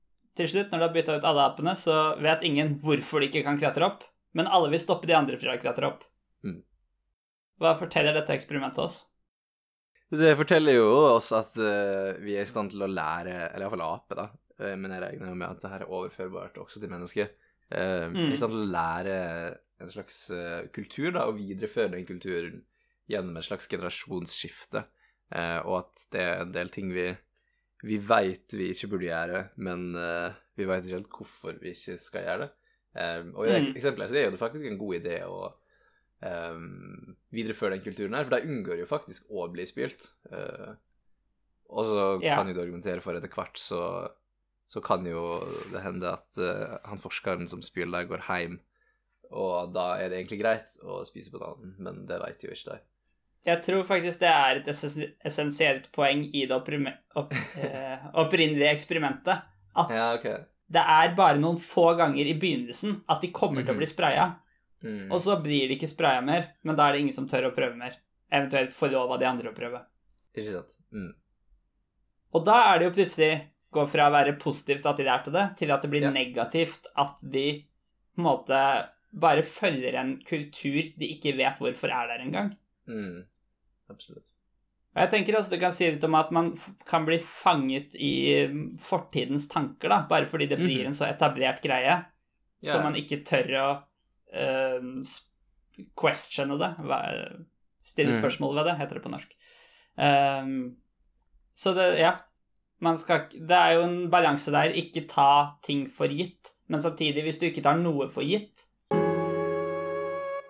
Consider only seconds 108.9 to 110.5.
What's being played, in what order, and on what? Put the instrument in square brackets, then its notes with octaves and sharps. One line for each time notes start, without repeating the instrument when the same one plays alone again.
[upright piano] F#2 E3 F3 [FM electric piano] G#4 [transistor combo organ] C#5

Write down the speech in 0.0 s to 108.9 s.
til slutt, når du har bytta ut alle apene, så vet ingen hvorfor de ikke kan klatre opp, men alle vil stoppe de andre fra å klatre opp. Mm. Hva forteller dette eksperimentet oss? Det forteller jo oss at uh, vi er i stand til å lære, eller iallfall ape, da, eh, men jeg regner med at det her er overførbart også til mennesker, Uh, Mm. i stand til å lære en slags eh, kultur, da, og videreføre den kulturen gjennom et slags generasjonsskifte, eh, og at det er en del ting vi vi veit vi ikke burde gjøre, men uh, vi veit ikke helt hvorfor vi ikke skal gjøre det. Eh, og i Mm. eksempelet så er jo det faktisk en god idé å eh, videreføre den kulturen her, for de unngår jo faktisk å bli spylt. Uh, og så yeah. kan jo du argumentere for etter hvert, så, så kan jo det hende at uh, han forskeren som spyler der, går hjem, og da er det egentlig greit å spise bananen, men det veit jo ikke de. Jeg tror faktisk det er et essensielt poeng i det opp, eh, opprinnelige eksperimentet. At Ja, okay. det er bare noen få ganger i begynnelsen at de kommer til å bli spraya. Mm. Og så blir de ikke spraya mer, men da er det ingen som tør å prøve mer. Eventuelt få lov av de andre å prøve. Ikke sant? Mm. Og da er det jo plutselig gå fra å være positivt at de lærte det, til at det blir Ja. negativt at de på en måte bare følger en kultur de ikke vet hvorfor er der engang. Mm. Absolutt. Og jeg tenker også det kan si litt om at man kan bli fanget i mm, fortidens tanker, da, bare fordi det blir Mhm. en så etablert greie, så Ja. man ikke tør å uh, questione det. Stille Mhm. spørsmål ved det, heter det på norsk. Um, så det, ja man skal, Det er jo en balanse der. Ikke ta ting for gitt, men samtidig, hvis du ikke tar noe for gitt,